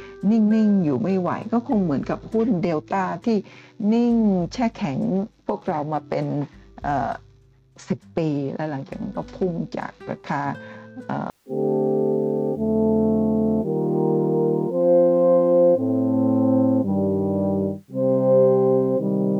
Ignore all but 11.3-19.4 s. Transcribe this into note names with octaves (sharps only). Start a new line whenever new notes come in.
D3 A3 C4 G4
F2 D3 A3
D#3 G3 A#3 F4 A#4
F3 C4 F4 C5
A2 A3 C4
G2 D#3 G3
C3 G3 C4 G4 C5
C3 D#3 G3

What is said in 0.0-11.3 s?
นิ่ง ๆ อยู่ไม่ไหว ก็คงเหมือนกับหุ้นเดลต้าที่นิ่งแช่แข็งพวกเรามาเป็นสิบปี แล้วหลังจากนั้นก็พุ่งจากราคา